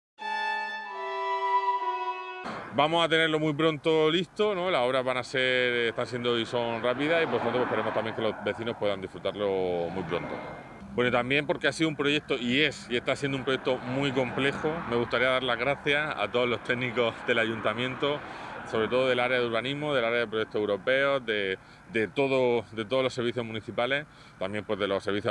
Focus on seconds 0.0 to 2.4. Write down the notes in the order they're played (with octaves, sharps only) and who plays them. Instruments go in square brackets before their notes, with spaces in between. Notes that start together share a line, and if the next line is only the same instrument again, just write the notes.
[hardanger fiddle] G#3 A5
[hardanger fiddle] G4 E5 [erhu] B5
[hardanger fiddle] F#4